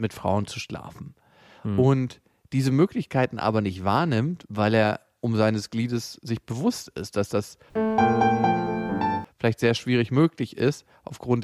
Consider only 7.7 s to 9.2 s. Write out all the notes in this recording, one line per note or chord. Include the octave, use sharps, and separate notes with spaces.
A3
A#2 G5
A3 G5
F3 G5
A3
G2
A5